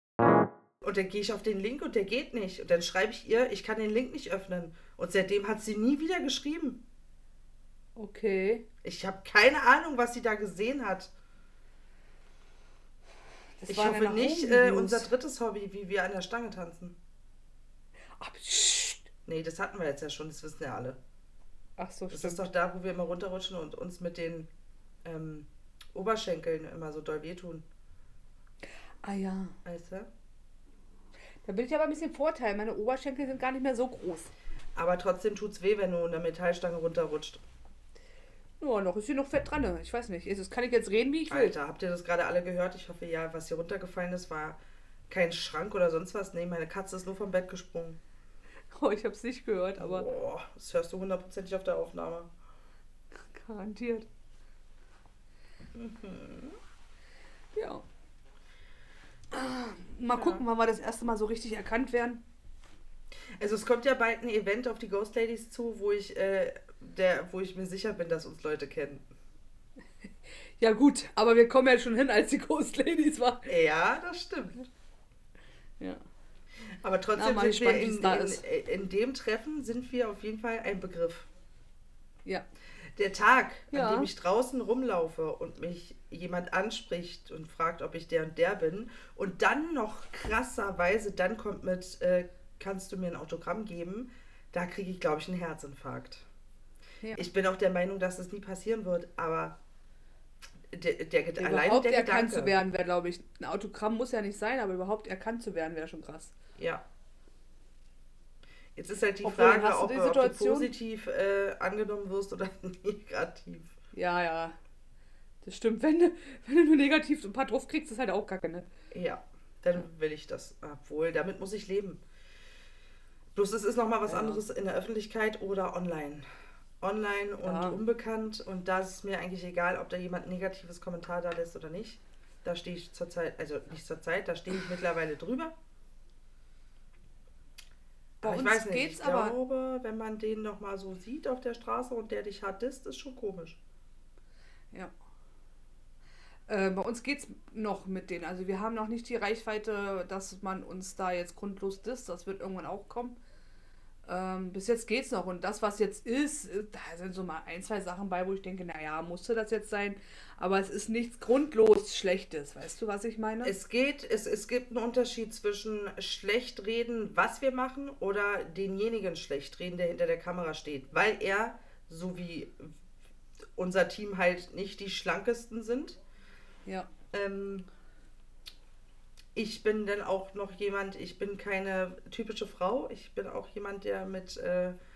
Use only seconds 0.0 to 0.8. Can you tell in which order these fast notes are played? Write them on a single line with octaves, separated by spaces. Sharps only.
A#2 C#4 E3 G#3